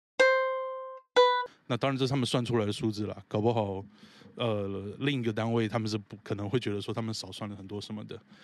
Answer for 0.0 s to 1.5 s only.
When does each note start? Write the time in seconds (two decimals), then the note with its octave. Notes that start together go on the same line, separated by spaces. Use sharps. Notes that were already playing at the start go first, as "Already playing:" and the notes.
0.20 C5
1.16 B4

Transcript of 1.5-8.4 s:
那当然这是他们算出来的数字啦，搞不好呃另一个单位他们是不可能会觉得说他们少算了很多什么的，